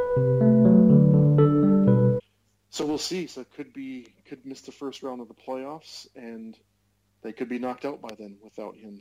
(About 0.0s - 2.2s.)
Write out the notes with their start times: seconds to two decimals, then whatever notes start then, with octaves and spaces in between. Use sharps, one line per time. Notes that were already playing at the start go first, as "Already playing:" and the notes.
Already playing: B4
0.17 C3
0.41 A3
0.65 F#3
0.90 D3
1.14 D3
1.38 D4 A4
1.63 G3
1.87 B2 B4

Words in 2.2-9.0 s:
so we'll see. So it could be could miss the first round of the playoffs, and they could be knocked out by then without him.